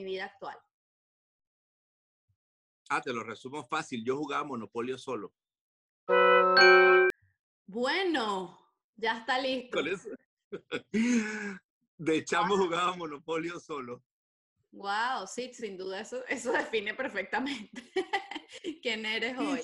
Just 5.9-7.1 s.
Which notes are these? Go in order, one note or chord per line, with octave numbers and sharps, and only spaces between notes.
F#3 B4 C5 E6
F#4 G5 G6 D7